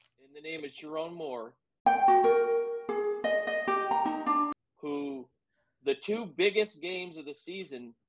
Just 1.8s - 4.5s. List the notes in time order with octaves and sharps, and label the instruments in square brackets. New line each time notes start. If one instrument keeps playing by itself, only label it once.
[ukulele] G5
F#4
A#4
G#4
D#5
D#5
G4
A#5
D#4
D4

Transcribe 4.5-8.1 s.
who the two biggest games of the season